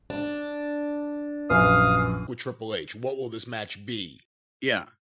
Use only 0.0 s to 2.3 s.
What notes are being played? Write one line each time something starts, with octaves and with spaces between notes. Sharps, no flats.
D4
A#1 F#2 B4 F5 D#6